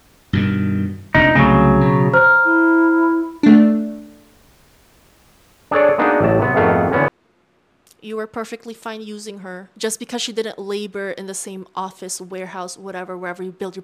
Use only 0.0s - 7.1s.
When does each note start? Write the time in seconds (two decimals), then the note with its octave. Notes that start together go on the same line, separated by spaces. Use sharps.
0.33 G2 B2 D#3
1.15 F1 A#1 D4 D#4
1.35 C2 C#3 F#3 A3 C4
1.81 B2
2.13 C5 A#5 F6
2.45 E4
3.43 A3 D4
5.71 D4 G#4 A4 C#5 D5
5.98 G#3 A#3 B3 D4 D#4 F#4
6.20 A1 F#3 A3 G4 A5
6.39 C3 F#3 B3
6.56 G#1 F2 D#3 A3 B3 F5
6.92 D3 E3 B3 C#4 F#4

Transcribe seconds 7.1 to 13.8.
You were perfectly fine using her. Just because she didn't labor in the same office, warehouse, whatever, wherever you build your